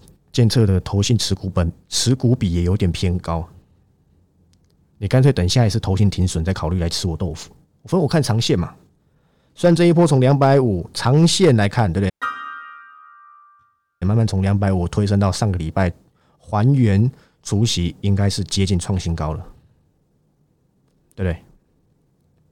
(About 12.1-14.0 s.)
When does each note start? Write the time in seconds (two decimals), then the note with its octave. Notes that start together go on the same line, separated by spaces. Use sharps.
12.22 D6 D#6 F6 G6 A#6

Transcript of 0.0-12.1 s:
监测的投信持股本持股比也有点偏高。你干脆等下一次头型停损再考虑来吃我豆腐。反正我看长线嘛，虽然这一波从两百五长线来看，对不对？